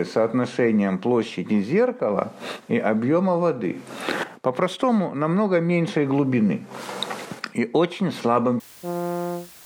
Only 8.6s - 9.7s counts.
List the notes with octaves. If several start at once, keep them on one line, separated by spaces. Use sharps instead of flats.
F3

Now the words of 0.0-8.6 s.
соотношением площади зеркала и объема воды. По-простому, намного меньшей глубины и очень слабым